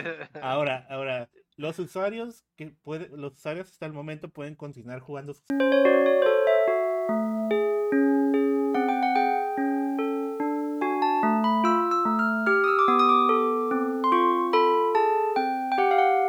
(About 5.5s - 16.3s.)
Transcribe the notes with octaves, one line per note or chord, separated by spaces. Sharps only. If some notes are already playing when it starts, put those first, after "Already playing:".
Already playing: C#4
C5
C#5
F#4 D5
C#5
C5
A4 C#5
E5
F#4
A3
G#4
C#4
G#4
C4 F#5
G5
F#5
G#4 G5
C#4
A4
D4
F#4 G#5
A5
A3
B5
F4 E6
E6
A3
F6
G4 F6
D#6
E6
D6
B3 D#6
D#6
D6
A4
C4
C6
F4 C#6
A4 B5
G#4 A5
C4 G5
G5
G4 F#5
F5
F#5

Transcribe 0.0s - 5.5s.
Ahora, ahora, los usuarios que puede, los usuarios hasta el momento pueden continuar jugando sus